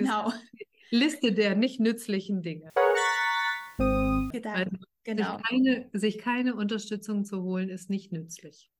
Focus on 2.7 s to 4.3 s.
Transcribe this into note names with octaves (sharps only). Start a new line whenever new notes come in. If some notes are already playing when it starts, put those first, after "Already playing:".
G#4 A#4 B4 C#5 F#5
A#5 C#6 F#6 A6 B6
G#1 C4 D#6